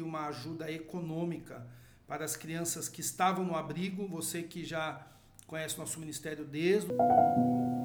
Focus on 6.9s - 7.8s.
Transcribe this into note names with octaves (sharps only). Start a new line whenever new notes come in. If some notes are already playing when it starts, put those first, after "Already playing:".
Already playing: B2 B4
B3 F5
F#5
F5
B2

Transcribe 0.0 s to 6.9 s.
uma ajuda econômica para as crianças que estavam no abrigo. Você que já conhece nosso ministério desde